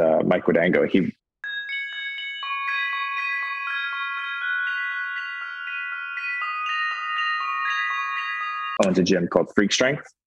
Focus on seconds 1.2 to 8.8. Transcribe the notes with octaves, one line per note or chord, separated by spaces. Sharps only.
G#6
C#7 F#7
G#6
C#7 F#7
C#6
G#6 B6 D#7
C#6
G#6 B6 D#7
C#6
F6 G#6
C#6
F6 G#6
F#6
B6 F7
F#6
B6 F7
F6
B6 D#7
F6
B6 D#7
D#6
A#6 F7
D#6
A#6 F7
C#6
G#6 B6 F7
C#6
G#6 B6 F7
D#6